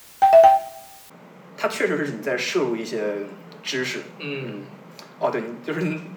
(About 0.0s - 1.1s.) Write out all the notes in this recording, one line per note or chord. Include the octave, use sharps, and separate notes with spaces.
G5
E5
G5